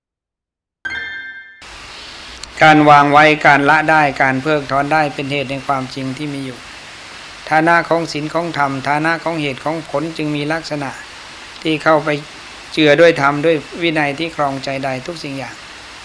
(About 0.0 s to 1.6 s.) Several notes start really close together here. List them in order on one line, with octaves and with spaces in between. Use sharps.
G6 C7 A6